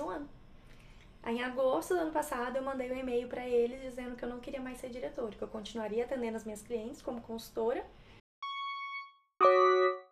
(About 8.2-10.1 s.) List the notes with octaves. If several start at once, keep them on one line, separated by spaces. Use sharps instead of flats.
C#6
F#4 C#5 D6 D#6 B6